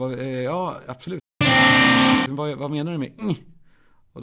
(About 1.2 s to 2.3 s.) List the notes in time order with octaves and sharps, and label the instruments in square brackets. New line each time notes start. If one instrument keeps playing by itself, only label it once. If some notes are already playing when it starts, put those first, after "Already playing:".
[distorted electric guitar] C4 D4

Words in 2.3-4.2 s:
men vad, vad menar du med och